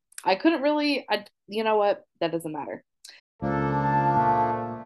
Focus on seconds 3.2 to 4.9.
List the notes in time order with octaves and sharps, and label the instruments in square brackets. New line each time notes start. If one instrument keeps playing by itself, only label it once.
[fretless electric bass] C#2 [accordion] F3 A#3 D4 [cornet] A4
[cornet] A5
[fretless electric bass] A#2 [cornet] A3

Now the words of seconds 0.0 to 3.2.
I couldn't really, I, you know what? That doesn't matter.